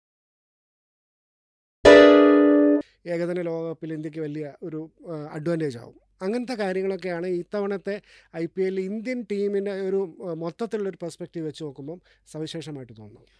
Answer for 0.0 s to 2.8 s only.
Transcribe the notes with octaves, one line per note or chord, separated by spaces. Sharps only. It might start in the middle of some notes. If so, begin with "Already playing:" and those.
D4 G#4 A#4 B4 D5 E5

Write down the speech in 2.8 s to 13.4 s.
ഏകദിന ലോകകപ്പിൽ ഇന്ത്യയ്ക്ക് വലിയ ഒരു അഡ്വാന്റേജ് ആവും. അങ്ങനത്തെ കാര്യങ്ങളൊക്കെയാണ് ഇത്തവണത്തെ ഐ പി എല്ലിൽ ഇന്ത്യൻ ടീമിന്റെ ഒരു മൊത്തത്തിലുള്ളൊരു പെർസ്പെക്റ്റീവ് വെച്ച് നോക്കുമ്പം സവിശേഷമായിട്ട് തോന്നുന്നു.